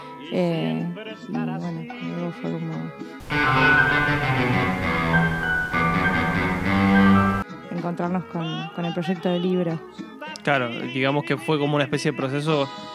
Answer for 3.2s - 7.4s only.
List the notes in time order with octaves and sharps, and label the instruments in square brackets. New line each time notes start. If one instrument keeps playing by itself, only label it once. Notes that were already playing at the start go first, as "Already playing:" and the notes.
[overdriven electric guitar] D3 [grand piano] F#6
[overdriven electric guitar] C3 [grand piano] E6
[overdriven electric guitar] D3
[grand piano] F#6
G6
[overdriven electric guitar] D3 [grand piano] A6
[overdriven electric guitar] D3
C3
B2
F#2
E2
[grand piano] G6
F#6
[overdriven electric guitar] E2 [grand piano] D6
[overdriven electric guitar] F#2
[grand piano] G6
[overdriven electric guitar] E2
F#2
G2
[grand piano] G6
D6
E6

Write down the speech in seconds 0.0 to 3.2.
Eh, y bueno, luego fue como